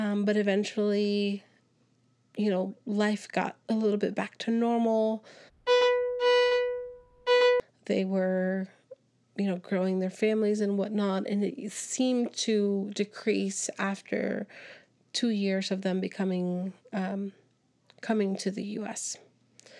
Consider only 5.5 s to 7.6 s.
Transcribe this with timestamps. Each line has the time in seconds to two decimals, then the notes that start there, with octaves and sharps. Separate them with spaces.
5.67 B4
6.21 B4
7.27 B4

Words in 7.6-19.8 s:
They were, you know, growing their families and whatnot. And it seemed to decrease after two years of them becoming, um, coming to the US.